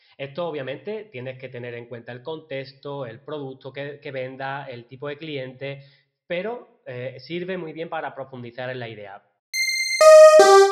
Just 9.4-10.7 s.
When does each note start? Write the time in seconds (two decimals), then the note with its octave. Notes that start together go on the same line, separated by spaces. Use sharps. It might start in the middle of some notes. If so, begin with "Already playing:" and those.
9.54 C7
10.01 D#5
10.39 G4